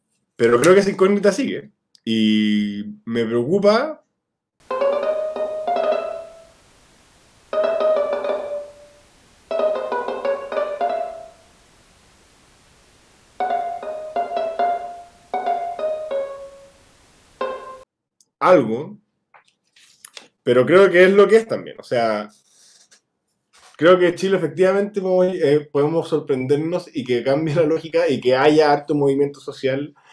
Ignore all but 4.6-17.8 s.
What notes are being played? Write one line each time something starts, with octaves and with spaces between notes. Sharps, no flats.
C5
C#5
D5
D#5
D#5
F5
E5
D#5
E5
D#5
E5
D#5
D5
D5
D#5
D5
E5
D#5
C5
B4
C5
C#5
D#5
D5
F5
E5
F#5
F5
D#5
F5
E5
F5
F#5
F5
D#5
C#5
C5